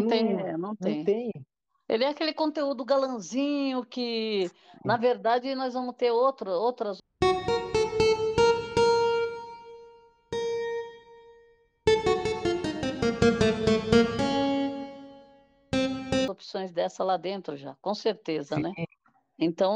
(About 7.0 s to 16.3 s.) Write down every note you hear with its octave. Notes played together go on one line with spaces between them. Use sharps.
F#4
A#4
A4
A4
A#4
A#4
A#4
A4
F#4
A4
F4
D#4
C4
A#3
A#3
A3
A3
A#3
C#4
C4
C4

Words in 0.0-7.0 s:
ele tem, não, não tem. Não tem. Ele é aquele conteúdo galanzinho que, na verdade, nós vamos ter outro, outras